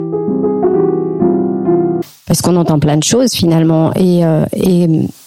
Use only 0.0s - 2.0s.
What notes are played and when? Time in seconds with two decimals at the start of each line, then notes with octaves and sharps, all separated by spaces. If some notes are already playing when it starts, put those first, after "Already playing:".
Already playing: E3 G4
0.12 G#4
0.28 G3 C4
0.43 G#4
0.63 F#4
0.74 E3 G4
1.20 G3 C4 F4
1.65 E3 F4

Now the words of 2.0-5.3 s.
parce qu'on entend plein de choses finalement et euh, et